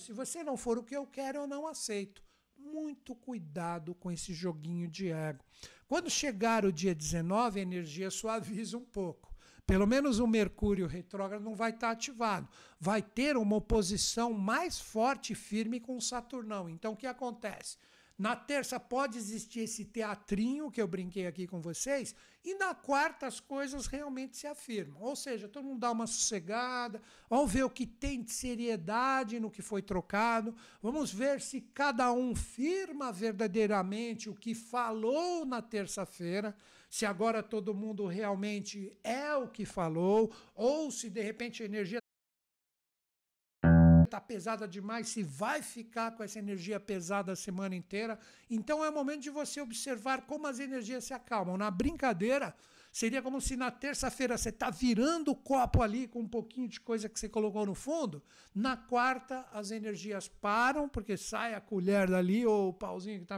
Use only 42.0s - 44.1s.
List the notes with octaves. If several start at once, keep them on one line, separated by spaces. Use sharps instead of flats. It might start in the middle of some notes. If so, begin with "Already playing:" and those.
E2